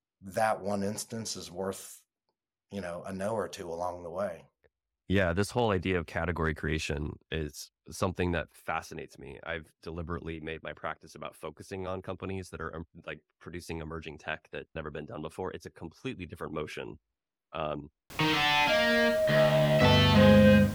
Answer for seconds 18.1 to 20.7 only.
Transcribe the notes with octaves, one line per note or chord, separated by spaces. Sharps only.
D#3
D4 A4 F#5
A#3 D#5
D2
D2 G2 B3 E5 A5
G#3 C5